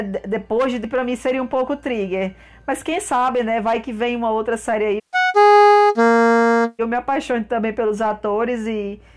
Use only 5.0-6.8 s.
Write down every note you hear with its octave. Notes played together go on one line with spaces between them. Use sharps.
F#5
G#4
A#3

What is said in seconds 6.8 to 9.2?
Eu me apaixono também pelos atores e,